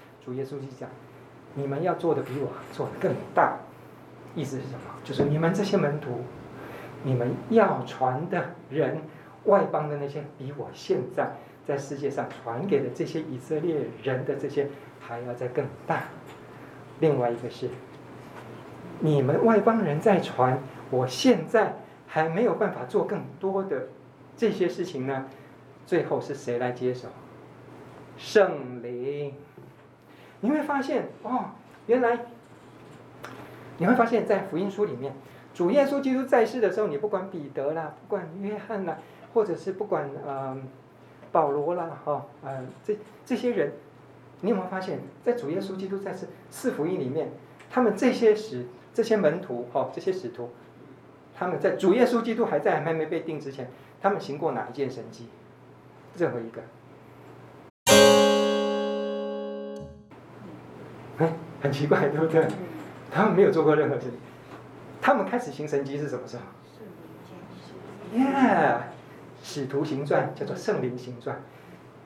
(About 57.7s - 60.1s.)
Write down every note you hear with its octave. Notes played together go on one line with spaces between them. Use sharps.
G#3 C#4 C5 G5 A#5